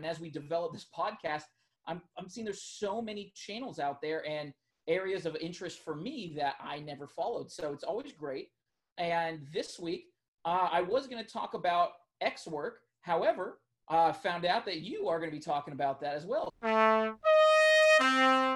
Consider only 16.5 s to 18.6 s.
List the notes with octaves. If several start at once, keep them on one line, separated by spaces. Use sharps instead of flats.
A3
D#5
C4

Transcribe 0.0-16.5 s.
And as we develop this podcast, I'm, I'm seeing there's so many channels out there and areas of interest for me that I never followed. So it's always great. And this week, uh, I was going to talk about X work. However, uh, found out that you are going to be talking about that as well.